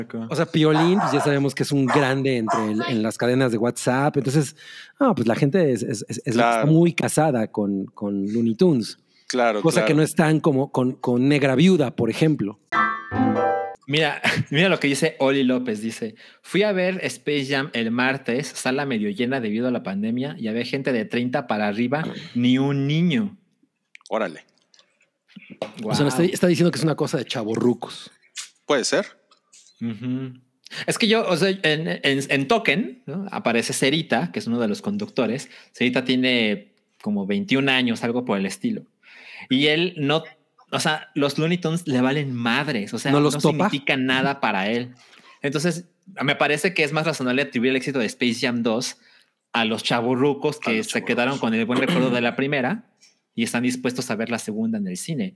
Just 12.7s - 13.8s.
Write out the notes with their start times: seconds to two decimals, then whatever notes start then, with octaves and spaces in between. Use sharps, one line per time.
12.72 C#6 D6 E6 G6 A6 B6
13.11 A1 C4
13.23 E3
13.35 A#4 B4 D5 E5 G5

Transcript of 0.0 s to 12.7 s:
O sea, Piolín, pues ya sabemos que es un grande entre el- en las cadenas de WhatsApp. Entonces, ah, pues la gente es, es- es- es- Claro. está muy casada con, con Looney Tunes. Claro, Cosa claro. que no están como con, con Negra Viuda, por ejemplo.